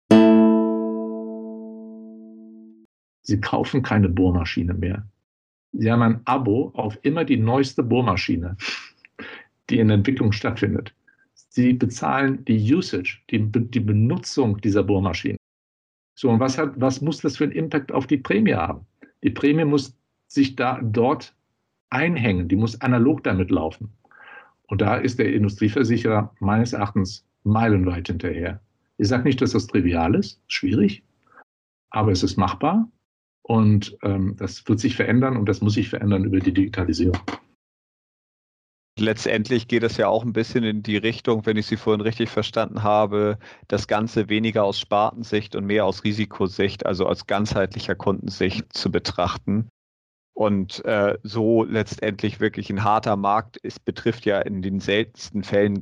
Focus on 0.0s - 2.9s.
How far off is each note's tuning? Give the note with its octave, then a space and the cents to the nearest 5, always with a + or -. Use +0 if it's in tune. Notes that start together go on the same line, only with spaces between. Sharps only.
A3 +15 E4 +0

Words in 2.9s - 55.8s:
Sie kaufen keine Bohrmaschine mehr. Sie haben ein Abo auf immer die neueste Bohrmaschine, die in Entwicklung stattfindet. Sie bezahlen die Usage, die, die Benutzung dieser Bohrmaschine. So, und was, hat, was muss das für einen Impact auf die Prämie haben? Die Prämie muss sich da dort einhängen, die muss analog damit laufen. Und da ist der Industrieversicherer meines Erachtens meilenweit hinterher. Ich sage nicht, dass das trivial ist, schwierig, aber es ist machbar und ähm, das wird sich verändern und das muss sich verändern über die Digitalisierung. Letztendlich geht es ja auch ein bisschen in die Richtung, wenn ich Sie vorhin richtig verstanden habe, das Ganze weniger aus Spartensicht und mehr aus Risikosicht, also aus ganzheitlicher Kundensicht zu betrachten und äh, so letztendlich wirklich ein harter Markt ist, betrifft ja in den seltensten Fällen